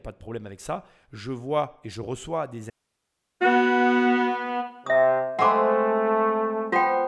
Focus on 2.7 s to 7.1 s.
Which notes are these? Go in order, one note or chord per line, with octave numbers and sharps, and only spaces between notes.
B3 F#4
C3 E5 D#6
G#3 A3 C4 B4 F#5 D6
B3 F4 C5 G5